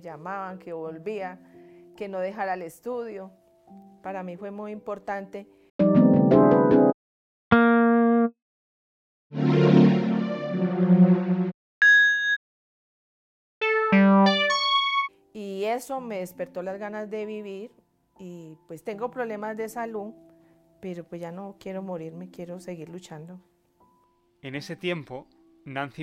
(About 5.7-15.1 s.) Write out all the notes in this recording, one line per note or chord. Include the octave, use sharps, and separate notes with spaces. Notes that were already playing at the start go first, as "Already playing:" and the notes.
F3 G3 D#4 D5
D#3 F3 G3 A3 B3 C4
C#3 G3
D4 E4 F#4 G#4 C5 E5
B4
C4 D4 E4 G#4
A#3
D3 F#3 A3 C4 F4 A#4
D5
F3 F#3
G#6
A4
G3
D5
C#6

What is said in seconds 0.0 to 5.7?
llamaban, que volvía, que no dejara el estudio. Para mí fue muy importante